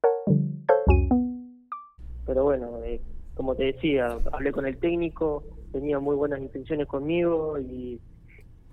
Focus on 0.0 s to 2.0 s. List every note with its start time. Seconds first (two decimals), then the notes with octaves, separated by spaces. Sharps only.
0.04 A#4 C#5 F#5 A5
0.27 D3 F3 G3
0.69 A4 C5 C#5 F5 A5 G6
0.87 C2 F2 C#4 F#4 D#7
1.11 B3
1.72 D6